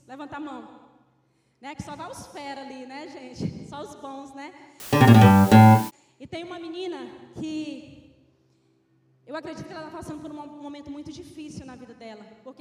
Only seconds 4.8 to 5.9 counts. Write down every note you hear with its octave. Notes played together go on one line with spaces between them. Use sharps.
D3
C3
A#2
A2
G2
A2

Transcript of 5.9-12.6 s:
E tem uma menina que eu acredito que ela está passando por um momento muito difícil na vida dela, porque